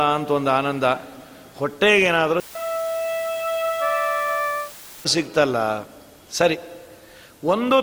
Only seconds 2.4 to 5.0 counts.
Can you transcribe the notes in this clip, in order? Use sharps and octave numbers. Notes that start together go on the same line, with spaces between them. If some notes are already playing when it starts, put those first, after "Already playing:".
E5
D5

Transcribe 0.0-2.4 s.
ಅಂತ ಒಂದು ಆನಂದ. ಹೊಟ್ಟೆಗೇನಾದರೂ